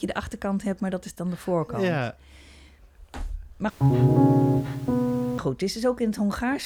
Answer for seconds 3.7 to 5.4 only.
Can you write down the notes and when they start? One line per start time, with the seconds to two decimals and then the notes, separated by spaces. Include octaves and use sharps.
3.81 C#3
3.90 B2
3.99 C#3
4.07 D#3
4.16 C#4
4.88 B3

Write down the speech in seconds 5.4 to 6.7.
goed, het is dus ook in het Hongaars